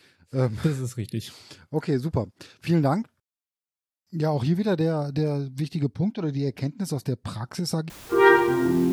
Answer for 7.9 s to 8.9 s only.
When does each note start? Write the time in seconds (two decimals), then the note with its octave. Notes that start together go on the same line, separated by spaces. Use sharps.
8.11 F4 G4 A#4
8.29 F4
8.47 C3
8.65 F3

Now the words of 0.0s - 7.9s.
Ähm, das ist richtig. Okay, super. Vielen Dank. Ja, auch hier wieder der, der wichtige Punkt oder die Erkenntnis aus der Praxis, sage